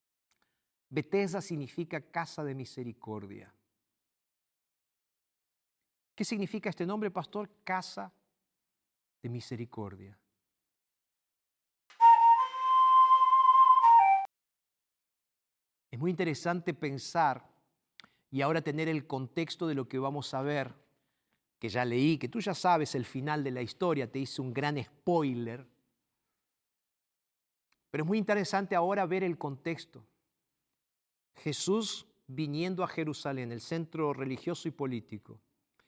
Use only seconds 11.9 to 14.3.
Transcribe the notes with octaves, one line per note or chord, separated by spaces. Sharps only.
A#5
A5
A#5
C6
A#5
G5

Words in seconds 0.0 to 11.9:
Betesda significa casa de misericordia. ¿Qué significa este nombre, pastor? Casa de misericordia.